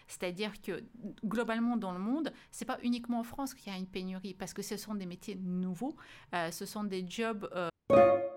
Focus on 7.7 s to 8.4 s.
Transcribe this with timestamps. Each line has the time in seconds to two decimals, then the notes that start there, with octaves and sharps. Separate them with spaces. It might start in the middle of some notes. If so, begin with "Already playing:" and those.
7.90 C#5
7.93 D#5
7.96 F4